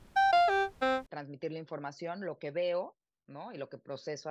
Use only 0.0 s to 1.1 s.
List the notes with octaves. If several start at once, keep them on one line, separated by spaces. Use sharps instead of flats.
G5
F5
G4
C4